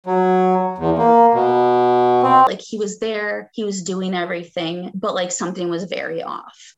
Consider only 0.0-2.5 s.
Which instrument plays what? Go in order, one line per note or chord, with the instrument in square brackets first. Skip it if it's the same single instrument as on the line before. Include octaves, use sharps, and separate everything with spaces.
[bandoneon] F#3
E2
A#3
B2
C4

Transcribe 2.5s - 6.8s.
Like he was there, he was doing everything, but like something was very off.